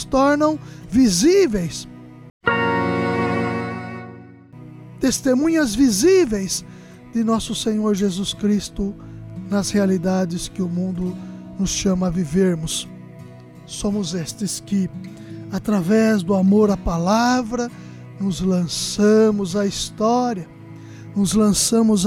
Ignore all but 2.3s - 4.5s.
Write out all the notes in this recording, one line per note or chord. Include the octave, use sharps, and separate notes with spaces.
F#2 A#2 F3 C#4 F#4 A#4 C#5 A#5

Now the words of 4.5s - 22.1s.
testemunhas visíveis de nosso Senhor Jesus Cristo nas realidades que o mundo nos chama a vivermos. Somos estes que através do amor à palavra, nos lançamos à história, nos lançamos